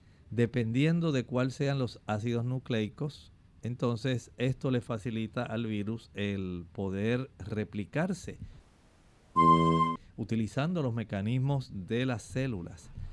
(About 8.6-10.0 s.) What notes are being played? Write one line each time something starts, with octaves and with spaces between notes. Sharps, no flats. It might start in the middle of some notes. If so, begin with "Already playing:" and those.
E2 C6